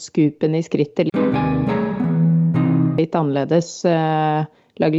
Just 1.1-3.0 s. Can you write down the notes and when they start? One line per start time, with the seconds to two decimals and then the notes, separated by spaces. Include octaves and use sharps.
1.14 G3 G#3 C4 D#4 B4
1.31 D#2 C3 D#3 G4 D5 G#5
1.67 G3 A3 G#4 C#5 G#5 A#5
2.00 E3 B3
2.54 C3 E3 C4 D#4